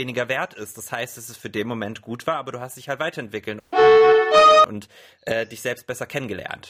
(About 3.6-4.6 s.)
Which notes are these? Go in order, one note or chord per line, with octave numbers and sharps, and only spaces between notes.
F#4 A4
D#5 D#6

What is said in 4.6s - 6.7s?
und äh, dich selbst besser kennengelernt.